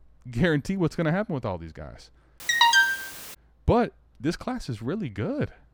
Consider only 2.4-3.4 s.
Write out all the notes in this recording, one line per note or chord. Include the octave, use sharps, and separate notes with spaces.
A#6
A#5
G6